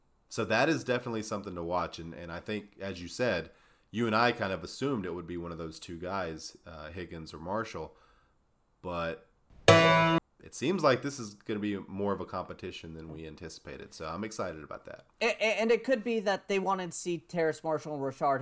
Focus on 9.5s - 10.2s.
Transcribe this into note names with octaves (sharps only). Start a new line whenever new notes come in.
E3